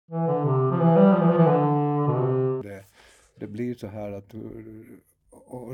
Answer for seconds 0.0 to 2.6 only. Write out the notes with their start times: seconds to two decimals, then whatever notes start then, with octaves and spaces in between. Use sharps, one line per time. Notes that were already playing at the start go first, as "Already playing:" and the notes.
0.11 E3
0.28 D3
0.45 C3
0.71 F3
0.79 E3
0.96 G3
1.13 F3
1.20 E3
1.28 F3
1.37 E3
1.47 D3
2.08 B2
2.14 C3